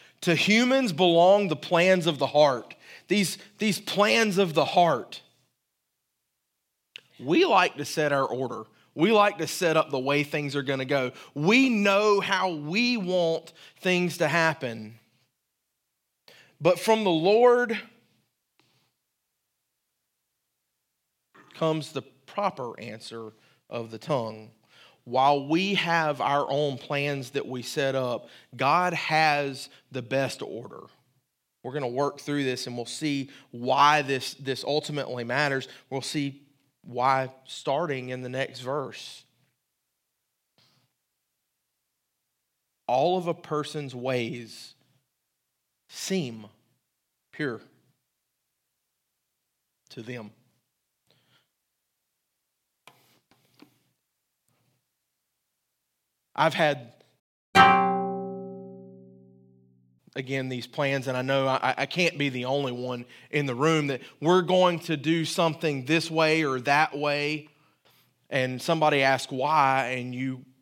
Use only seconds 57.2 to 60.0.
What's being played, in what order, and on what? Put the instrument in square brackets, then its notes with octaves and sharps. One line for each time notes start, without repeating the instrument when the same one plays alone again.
[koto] B2 F#3 C4 G4 G5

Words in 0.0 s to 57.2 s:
to humans belong the plans of the heart, these, these plans of the heart. We like to set our order. We like to set up the way things are going to go. We know how we want things to happen. But from the Lord comes the proper answer of the tongue. While we have our own plans that we set up, God has the best order. We're going to work through this and we'll see why this, this ultimately matters. We'll see why starting in the next verse. All of a person's ways seem pure to them. I've had,